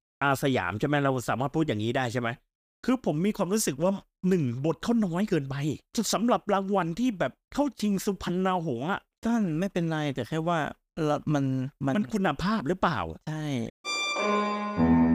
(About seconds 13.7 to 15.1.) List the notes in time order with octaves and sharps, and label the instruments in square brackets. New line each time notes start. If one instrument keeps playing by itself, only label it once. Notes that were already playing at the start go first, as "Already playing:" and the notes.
[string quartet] D6
G#3
E2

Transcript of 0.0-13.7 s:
อาสยามใช่ไหมเราสามารถพูดอย่างนี้ได้ใช่ไหมคือผมมีความรู้สึกว่าหนึ่งบทเขาน้อยเกินไปสำหรับรางวัลที่แบบเข้าชิงสุพรรณหงษ์อะท่านไม่เป็นไรแต่แค่ว่าเรามันมันมันคุณภาพหรือเปล่า ใช่